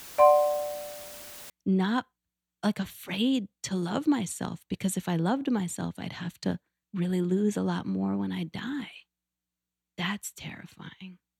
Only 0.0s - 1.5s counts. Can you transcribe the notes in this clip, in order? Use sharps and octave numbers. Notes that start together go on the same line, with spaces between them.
D5 F#5 C6